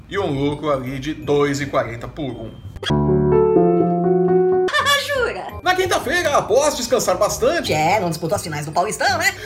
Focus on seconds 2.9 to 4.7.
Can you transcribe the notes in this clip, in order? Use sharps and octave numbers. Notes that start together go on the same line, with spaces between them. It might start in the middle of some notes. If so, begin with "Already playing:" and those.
Already playing: D2
F#3
A4
F3
F3
F#4
F#4
F#4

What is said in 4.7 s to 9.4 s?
Jura? Na quinta-feira, após descansar bastante, É, não disputou as finais do Paulistão, né?